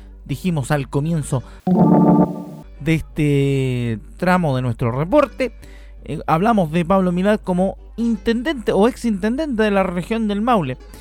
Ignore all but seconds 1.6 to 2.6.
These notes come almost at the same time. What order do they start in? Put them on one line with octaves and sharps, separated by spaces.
F#3 F3 A3 D#3 D4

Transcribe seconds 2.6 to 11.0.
de este tramo de nuestro reporte, eh, hablamos de Pablo Milad como intendente o ex intendente de la región del Maule,